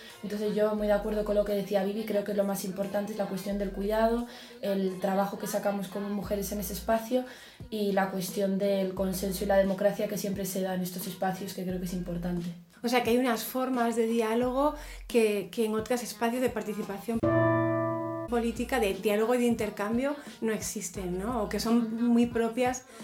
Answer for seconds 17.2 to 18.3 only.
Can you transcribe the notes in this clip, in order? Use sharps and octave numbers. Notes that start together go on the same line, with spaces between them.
A#2 E4 D5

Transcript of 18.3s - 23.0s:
política, de diálogo y de intercambio, no existen, ¿no? O que son muy propias